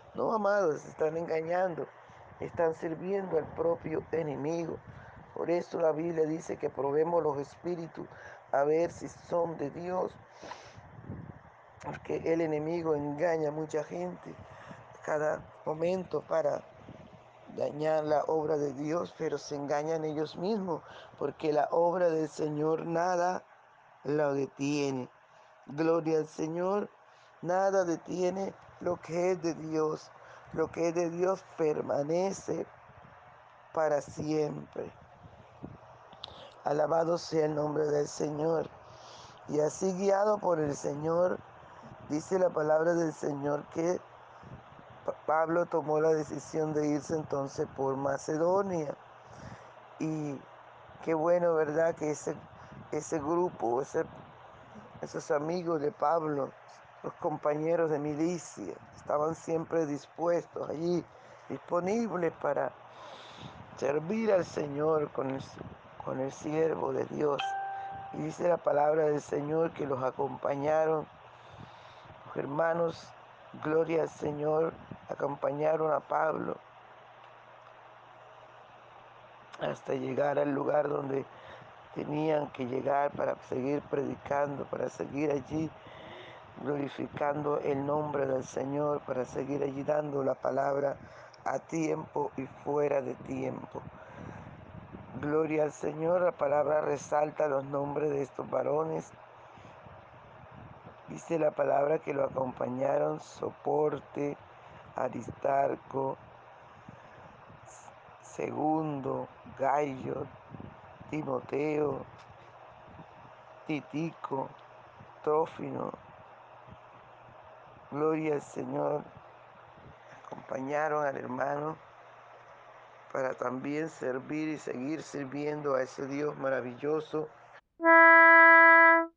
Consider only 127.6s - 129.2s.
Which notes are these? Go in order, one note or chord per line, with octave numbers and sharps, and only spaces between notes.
E4